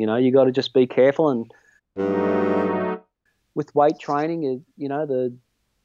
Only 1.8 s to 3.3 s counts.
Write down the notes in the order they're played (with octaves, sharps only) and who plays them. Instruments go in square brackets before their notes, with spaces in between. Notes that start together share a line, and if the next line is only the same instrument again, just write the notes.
[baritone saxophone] G2 [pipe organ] F#3 A3 D#4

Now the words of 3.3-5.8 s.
with weight training, it, you know the